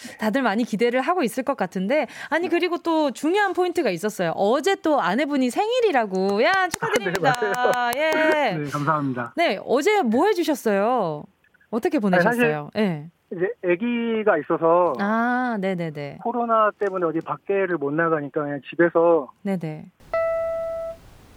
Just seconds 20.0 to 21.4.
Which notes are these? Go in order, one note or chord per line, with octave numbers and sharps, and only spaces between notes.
E5